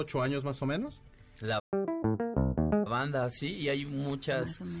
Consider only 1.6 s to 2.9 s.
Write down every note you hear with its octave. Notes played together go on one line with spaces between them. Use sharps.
G3
E4
A2
A#3
C2
D#2
G#3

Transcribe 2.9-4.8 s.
banda, sí, y hay muchas,